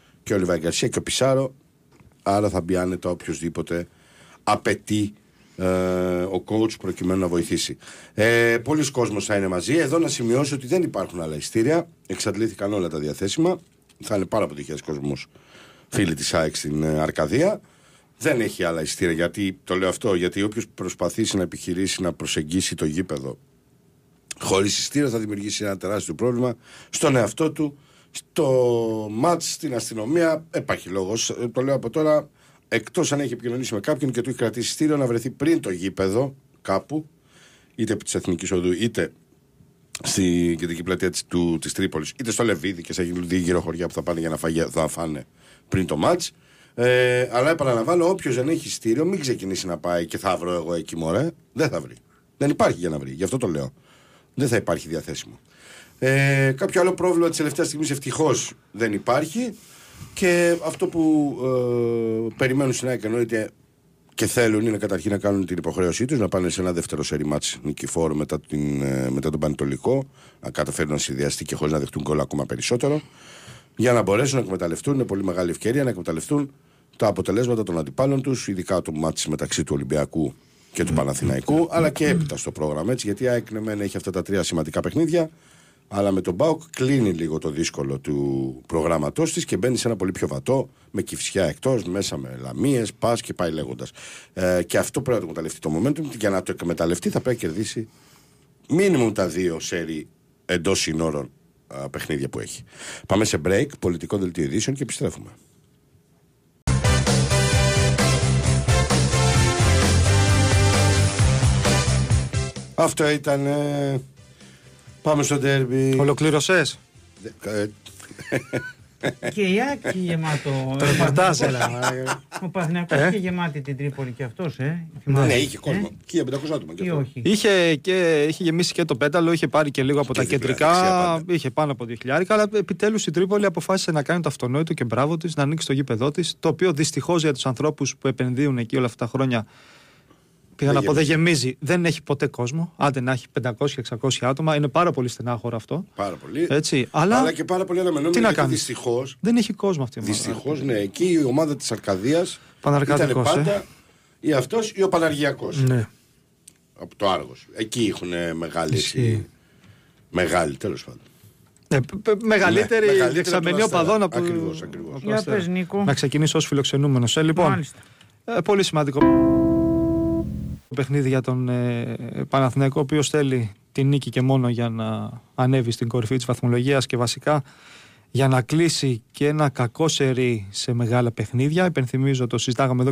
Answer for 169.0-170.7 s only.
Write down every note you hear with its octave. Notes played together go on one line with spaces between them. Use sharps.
E1 C#2 C4 E4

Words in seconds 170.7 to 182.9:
παιχνίδι για τον ε, Παναθηναϊκό, ο οποίος θέλει την νίκη και μόνο για να ανέβει στην κορυφή της βαθμολογίας και βασικά για να κλείσει και ένα κακό σερί σε μεγάλα παιχνίδια. Υπενθυμίζω, το συζητάγαμε εδώ